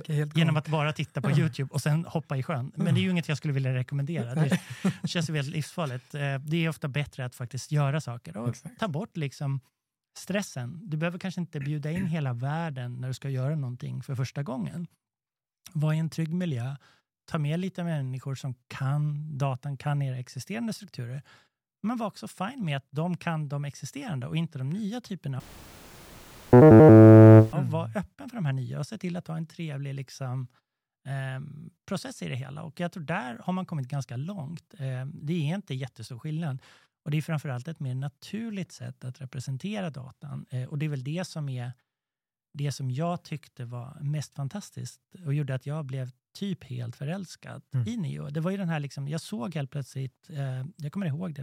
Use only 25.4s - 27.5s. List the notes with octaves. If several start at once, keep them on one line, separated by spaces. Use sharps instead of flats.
B2
D#3
A2
D#3
A2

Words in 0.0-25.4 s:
genom att bara titta på YouTube och sen hoppa i sjön. Men det är ju inget jag skulle vilja rekommendera. Det känns ju väldigt livsfarligt. Eh, Det är ofta bättre att faktiskt göra saker och ta bort liksom stressen. Du behöver kanske inte bjuda in hela världen när du ska göra någonting för första gången. Var i en trygg miljö. Ta med lite människor som kan datan, kan era existerande strukturer. Men var också fine med att de kan de existerande och inte de nya typerna.